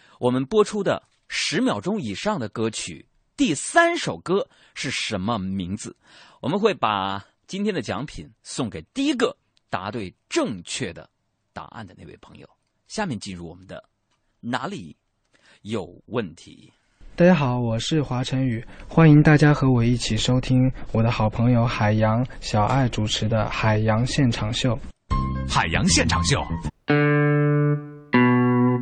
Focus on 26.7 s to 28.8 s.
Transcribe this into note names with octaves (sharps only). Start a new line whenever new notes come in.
D3
B2